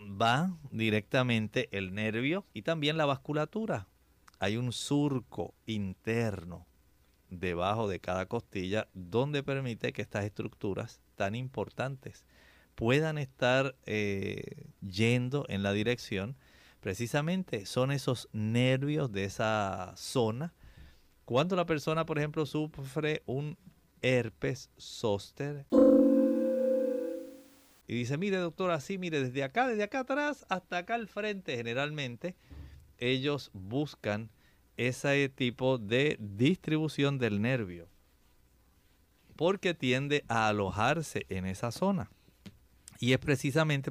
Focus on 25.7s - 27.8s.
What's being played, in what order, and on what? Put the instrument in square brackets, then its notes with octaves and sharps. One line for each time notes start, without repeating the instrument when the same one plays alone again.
[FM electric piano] A#3 C#4 D4 E4 B4 C5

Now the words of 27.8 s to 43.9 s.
y dice, mire doctor, así, mire, desde acá, desde acá atrás hasta acá al frente, generalmente ellos buscan ese tipo de distribución del nervio porque tiende a alojarse en esa zona. Y es precisamente